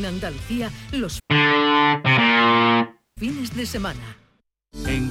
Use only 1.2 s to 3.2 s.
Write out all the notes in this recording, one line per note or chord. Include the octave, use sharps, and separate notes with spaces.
D3
C3
A#2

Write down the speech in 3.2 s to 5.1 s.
fines de semana. En